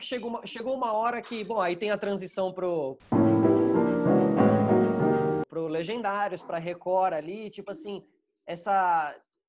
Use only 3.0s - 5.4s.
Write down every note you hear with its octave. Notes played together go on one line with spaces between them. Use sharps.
A2 F3 A#3 C#4 E4
G3 B3 E4
F3 A#3 D4
E3 G#3 C#4 F#4
A2 E3 G#3 C#4 F#4
F#3 A#3 D#4 F#4
D#3 G3 A#3 D#4